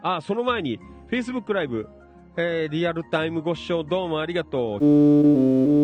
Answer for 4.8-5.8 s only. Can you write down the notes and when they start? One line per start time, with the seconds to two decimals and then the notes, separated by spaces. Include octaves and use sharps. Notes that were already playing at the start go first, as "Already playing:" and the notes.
Already playing: D3
5.23 D3
5.35 C3
5.65 D3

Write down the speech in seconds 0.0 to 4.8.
あ、その前に、Facebook ライブ、えー、リアルタイムご視聴どうもありがとう。